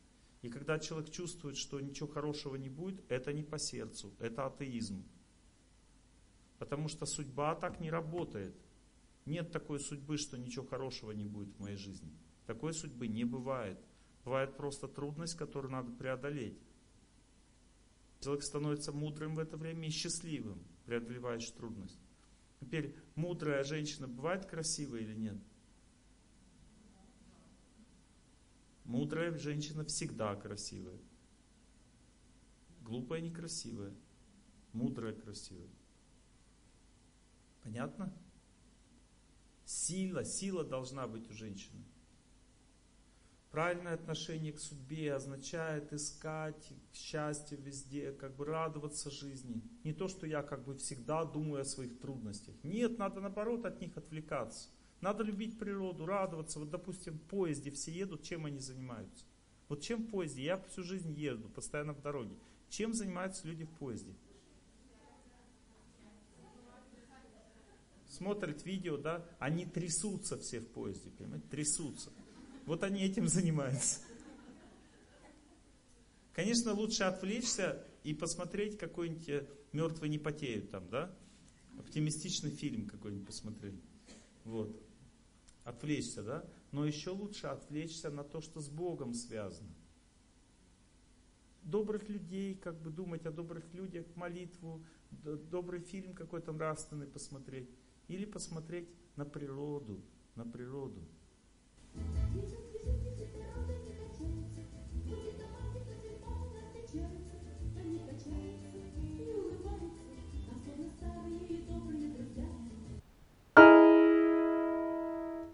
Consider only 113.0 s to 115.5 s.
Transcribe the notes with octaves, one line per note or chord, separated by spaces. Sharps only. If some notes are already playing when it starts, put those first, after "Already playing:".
E4 G#4 D#5 A#5 F6